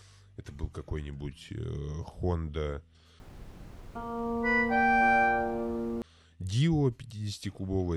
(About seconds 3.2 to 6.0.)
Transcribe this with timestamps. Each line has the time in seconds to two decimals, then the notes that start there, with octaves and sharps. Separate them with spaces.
3.95 A#3
4.44 B4
4.71 D5 F#5 G5
5.01 A#2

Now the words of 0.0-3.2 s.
Это был какой-нибудь э, Honda